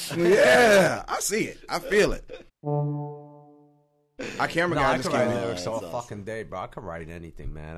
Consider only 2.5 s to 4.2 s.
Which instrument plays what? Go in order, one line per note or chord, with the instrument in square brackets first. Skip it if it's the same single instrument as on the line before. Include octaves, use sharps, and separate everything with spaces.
[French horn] D3